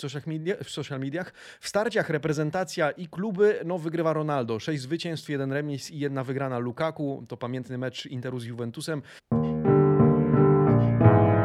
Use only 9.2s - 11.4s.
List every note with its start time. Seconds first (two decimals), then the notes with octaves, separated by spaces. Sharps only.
9.32 D#2
9.65 D3 G3
10.00 D#2
10.33 D3 G3
10.67 A#1
11.01 G#2 E3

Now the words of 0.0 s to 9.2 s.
social, media, w social mediach. W starciach reprezentacji i kluby, no wygrywa Ronaldo. Sześć zwycięstw, jeden remis i jedna wygrana Lukaku. To pamiętny mecz Interu z Juventusem